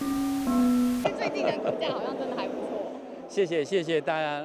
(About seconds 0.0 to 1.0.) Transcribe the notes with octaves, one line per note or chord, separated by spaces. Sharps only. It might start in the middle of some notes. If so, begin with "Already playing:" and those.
C#4
B3